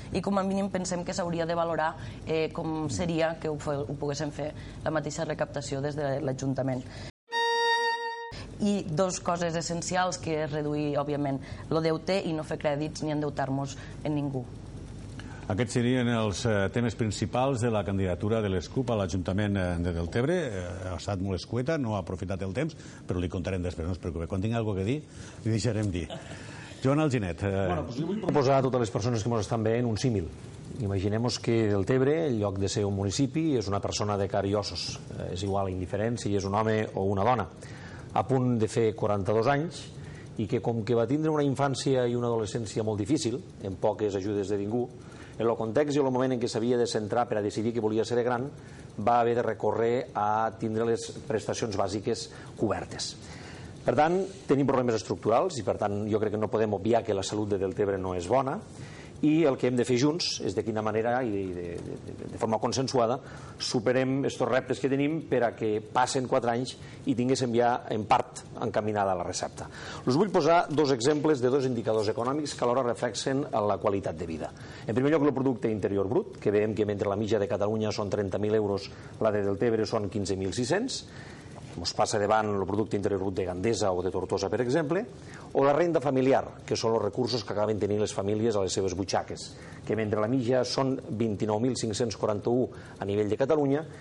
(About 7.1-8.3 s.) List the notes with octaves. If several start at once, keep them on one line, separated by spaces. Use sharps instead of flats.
A#4 A#5